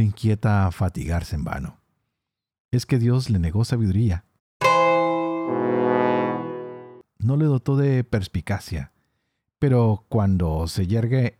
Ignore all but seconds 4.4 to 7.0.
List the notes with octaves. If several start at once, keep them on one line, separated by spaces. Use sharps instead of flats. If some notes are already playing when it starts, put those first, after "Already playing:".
E3 C5
G#2 B2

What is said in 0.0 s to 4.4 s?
inquieta fatigarse en vano. Es que Dios le negó sabiduría,